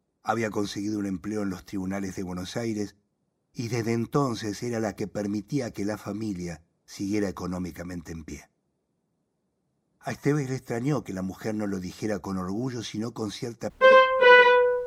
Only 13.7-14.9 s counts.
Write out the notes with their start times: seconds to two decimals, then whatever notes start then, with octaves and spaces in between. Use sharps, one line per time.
13.83 C5
14.22 B4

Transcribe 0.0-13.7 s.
había conseguido un empleo en los tribunales de Buenos Aires, y desde entonces era la que permitía que la familia siguiera económicamente en pie. A Esteves le extrañó que la mujer no lo dijera con orgullo, sino con cierta